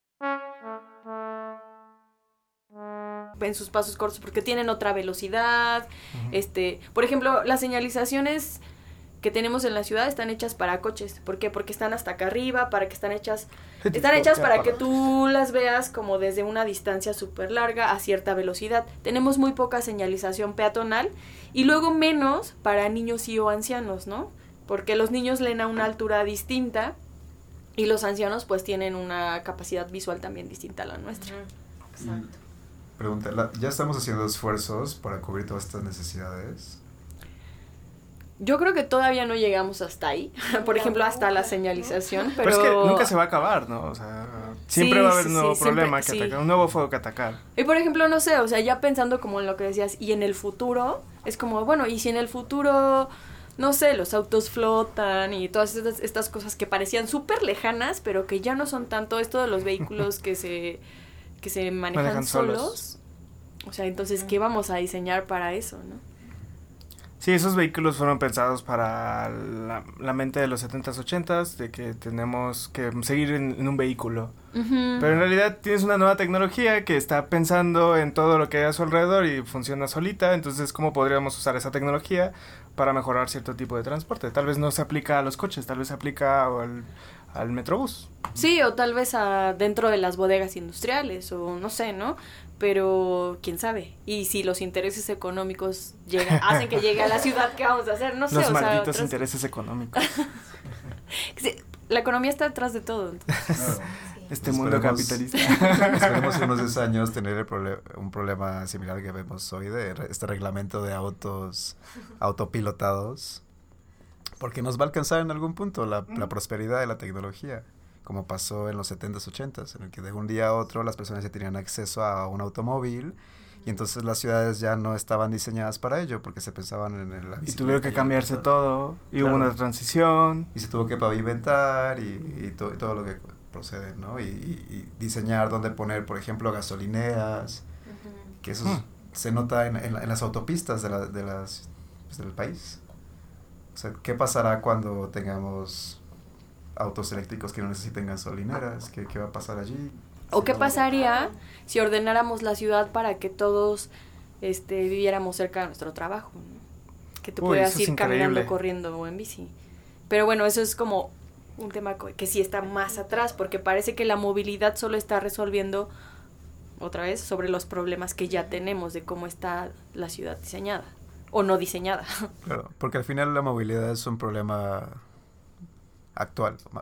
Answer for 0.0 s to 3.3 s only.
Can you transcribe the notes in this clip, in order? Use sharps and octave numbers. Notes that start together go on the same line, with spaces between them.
C#4
A3
A3
G#3